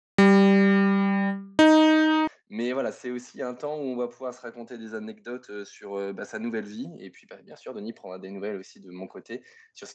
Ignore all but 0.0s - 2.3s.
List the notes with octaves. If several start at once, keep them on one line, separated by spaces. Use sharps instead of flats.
G3
D#4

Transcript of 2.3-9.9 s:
Mais voilà, c'est aussi un temps où on va pouvoir se raconter des anecdotes sur bah, sa nouvelle vie. Et puis, bah, bien sûr, Denis prendra des nouvelles aussi de mon côté sur ce